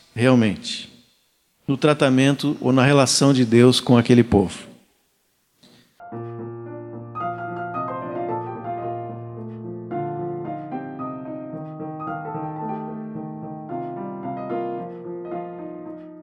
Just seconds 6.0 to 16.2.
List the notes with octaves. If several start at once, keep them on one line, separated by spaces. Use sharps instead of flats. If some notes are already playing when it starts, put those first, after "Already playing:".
Already playing: F5 F6
A#2
A#2
D4
A#2
D#6
F3 F5 F6
F5 F6
F3
F5 F6
C3 D#5 D#6
C5 C6
F3 D4 D5
D#5
F4 F5
A#2 A4 A5
G4 G5
A#2
F4 F5
D#5
A#2 F4 F5
A#2
A3
F3
D3 F4 F5
F3
D#4 F4 F5
C4 G4 G5
C3 D#5 D#6
D#4
D#3
D#3
D#6
D#3 F5 F6
A4 A5
D#3
G5
A5
A3
G4 G5
A3
D#3
D#3
C3 F4 F5
G3
C3 F5
D#5
A#3 F4 F5
F3
F3
D#5
F3 F4 F5
D#4
D#4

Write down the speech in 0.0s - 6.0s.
realmente no tratamento ou na relação de Deus com aquele povo.